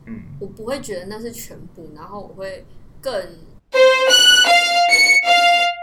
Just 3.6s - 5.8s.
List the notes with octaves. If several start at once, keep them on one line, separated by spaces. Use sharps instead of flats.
C5
F#6
F5
C#7
F5